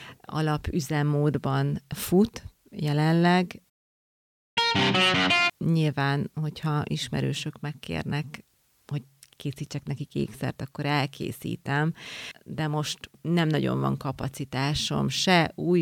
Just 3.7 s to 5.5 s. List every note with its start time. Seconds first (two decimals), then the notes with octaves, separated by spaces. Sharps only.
4.58 A#4
4.75 G2 C3
4.95 F#3
5.14 F#2
5.31 F4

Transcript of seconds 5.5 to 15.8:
Nyilván, hogyha ismerősök megkérnek készítsek nekik ékszert, akkor elkészítem, de most nem nagyon van kapacitásom se új